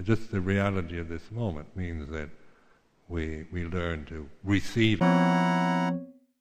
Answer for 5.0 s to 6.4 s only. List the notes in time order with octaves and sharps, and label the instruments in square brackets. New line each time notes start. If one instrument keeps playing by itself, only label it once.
[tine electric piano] F3 [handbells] B3 C4 C#5 [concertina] E4 F#5 A#5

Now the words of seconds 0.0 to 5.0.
just the reality of this moment means that we we learn to receive